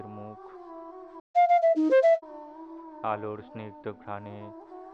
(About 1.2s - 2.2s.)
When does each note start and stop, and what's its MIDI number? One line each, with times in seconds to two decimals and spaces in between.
1.35 1.45 77
1.49 1.57 77
1.62 1.72 76
1.76 1.88 63
1.91 1.99 72
2.03 2.13 76